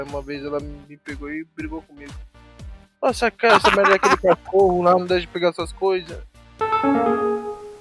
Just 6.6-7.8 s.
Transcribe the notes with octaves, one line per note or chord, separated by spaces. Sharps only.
A4
A4
C#4
A#3
G#4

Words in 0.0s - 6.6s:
Uma vez ela me pegou e brigou comigo. Nossa, cara, essa merda daquele cachorro lá, não deixa de pegar essas coisas.